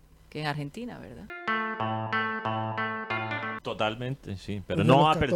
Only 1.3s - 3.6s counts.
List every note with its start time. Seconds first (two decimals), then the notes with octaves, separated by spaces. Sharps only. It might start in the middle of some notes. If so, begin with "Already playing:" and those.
Already playing: F4
1.48 A3
1.80 A2
2.13 A3
2.45 A2
2.78 A3
3.10 A2 F4
3.31 D4
3.43 A3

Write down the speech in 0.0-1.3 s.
que es Argentina, ¿verdad?